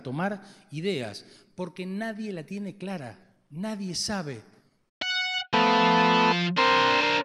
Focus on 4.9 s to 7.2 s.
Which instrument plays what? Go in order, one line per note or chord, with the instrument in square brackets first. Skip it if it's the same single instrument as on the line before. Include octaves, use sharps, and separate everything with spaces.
[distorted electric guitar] F#5
[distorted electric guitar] F3 [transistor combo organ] A3 B3
[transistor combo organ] C4 A#4 [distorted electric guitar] D4 C5
[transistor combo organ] A#4